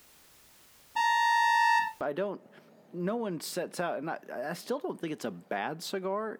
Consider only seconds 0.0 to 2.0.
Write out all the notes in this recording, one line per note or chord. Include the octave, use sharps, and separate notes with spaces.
A5 A#5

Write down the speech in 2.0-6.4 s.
I don't. No one sets out, and I, I still don't think it's a bad cigar.